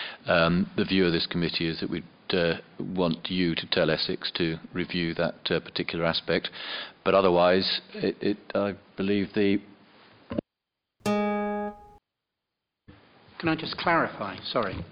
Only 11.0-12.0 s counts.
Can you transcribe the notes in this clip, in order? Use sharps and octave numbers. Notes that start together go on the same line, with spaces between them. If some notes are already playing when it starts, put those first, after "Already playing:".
G#3